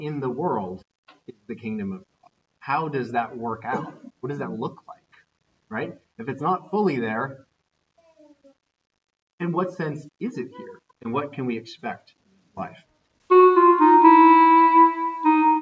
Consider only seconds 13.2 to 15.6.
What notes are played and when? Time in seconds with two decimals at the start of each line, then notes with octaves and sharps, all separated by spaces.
13.31 F#4
13.56 F4
13.80 D#4
14.04 E4
15.25 D#4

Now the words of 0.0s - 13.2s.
in the world is the kingdom of God? How does that work out? What does that look like? Right? If it's not fully there, in what sense is it here? And what can we expect life?